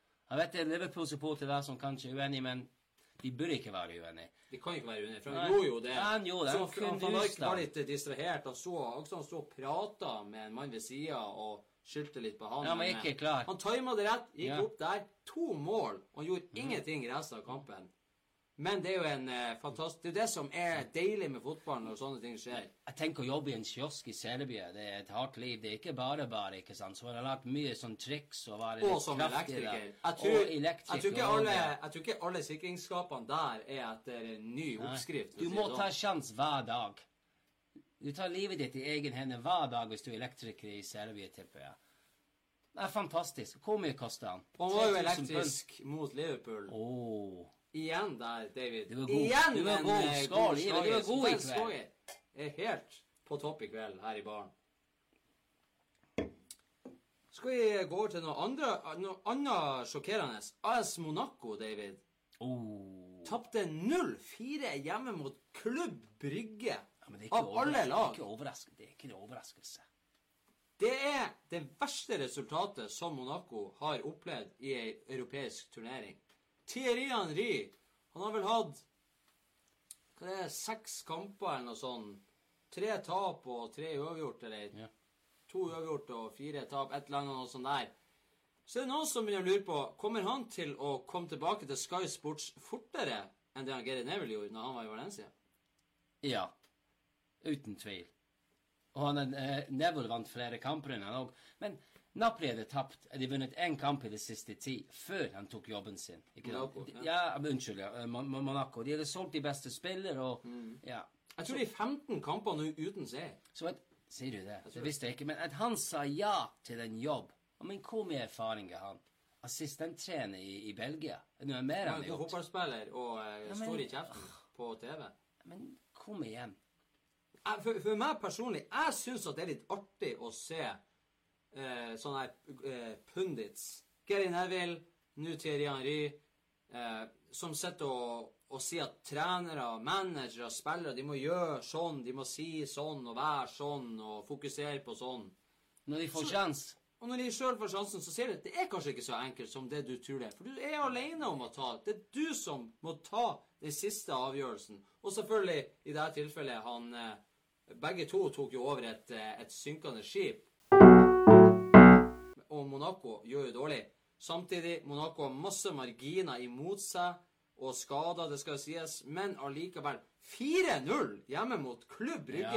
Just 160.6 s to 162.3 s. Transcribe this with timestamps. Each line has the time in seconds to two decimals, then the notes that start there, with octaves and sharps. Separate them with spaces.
160.72 G4
160.80 B1 F#4
161.27 A2 F#3
161.74 B1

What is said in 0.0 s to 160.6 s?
Jeg vet det er Liverpool-supportere der som kanskje er uenige, men de burde ikke være uenige. De kan ikke være uenige, for Nei. han gjorde jo det. Ja, han gjorde det. Så Han van Dijk var litt distrahert. Han så, også han sto og prata med en mann ved sida og skyldte litt på han. Ja, Men, ikke klar. Han tima det rett, gikk Ja. Mhm. opp der. To mål. og Han gjorde ingenting resten av kampen. Men det er jo en eh, fantastisk Det er det som er deilig med fotballen når sånne ting skjer. Jeg tenker å jobbe i en kiosk i Selebye. Det er et hardt liv. Det er ikke bare bare, ikke sant. Så jeg har lært mye sånn triks og være Og litt som kraftig elektriker. der. Jeg tror, og jeg, elektriker. tror ikke alle, jeg tror ikke alle sikringsskapene der er etter en ny oppskrift. for Du si må det ta sånn. sjans hver dag. Du tar livet ditt i egen hende hver dag hvis du er elektriker i Selebye, tipper jeg. Det er fantastisk. Hvor mye koster han? Han var jo 3000 pund. elektrisk mot Liverpool. Åh. Igjen der, David. Du var god. Igjen Du var god. eh, Skål, god Du var god i kveld. er helt på topp i kveld her i baren. Skal vi gå over til noe, andre, noe annet sjokkerende? AS Monaco, David. Oh. Tapte 0-4 hjemme mot Klubb Brygge. Ja, men det er ikke Av alle lag. Er. Det er ikke en overraskelse. Det er det verste resultatet som Monaco har opplevd i ei europeisk turnering. Thierry Henry, han har vel hatt hva det er, seks kamper eller noe sånt. Tre tap og tre uavgjort, eller Ja. to uavgjort og fire tap, et eller annet noe sånt der. Så det er noen som begynner å lure på kommer han til å komme tilbake til Sky Sports fortere enn det han Gary Neville gjorde når han var i Valencia. Ja. Uten tvil. Og han eh, Neville vant flere kamper enn han òg. Men Napoli hadde tapt. De vunnet én kamp i de siste ti før han tok jobben sin. Ikke? Monaco, Ja. ja. Unnskyld, ja. eh, Mon- Mon- Monaco. De hadde solgt de beste spillere og Mm. Ja. Jeg tror de er 15 kamper nå uten seier. Så Sier du det? Det visste jeg ikke. Men at han sa ja til en jobb Men Hvor mye erfaring har han? Assistenttrener i, i Belgia? Er det noe mer er har gjort? fotballspiller og eh, Ja, står i kjeften på TV. Men kom igjen. For, for meg personlig, jeg syns at det er litt artig å se eh, sånne her eh, pundits. Gary Neville, nå Thierry Henry, eh, som sitter og, og sier at trenere, managere, spillere, de må gjøre sånn, de må si sånn og være sånn og fokusere på sånn. Når de får sjans Og når de sjøl får sjansen, så ser du at det er kanskje ikke så enkelt som det du tror det er. For du er alene om å ta Det er du som må ta den siste avgjørelsen. Og selvfølgelig, i dette tilfellet, han eh, Begge to tok jo over et, eh, et synkende skip,